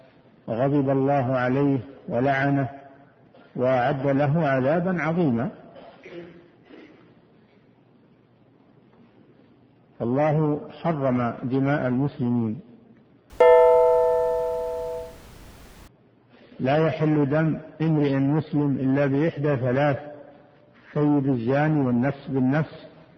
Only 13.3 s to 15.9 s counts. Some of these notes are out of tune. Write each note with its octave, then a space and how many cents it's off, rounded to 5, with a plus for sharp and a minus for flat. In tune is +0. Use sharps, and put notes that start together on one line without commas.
B4 +0 E5 -15 A5 +15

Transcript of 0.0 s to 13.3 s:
وغضب الله عليه ولعنه وأعد له عذابا عظيما. الله حرم دماء المسلمين.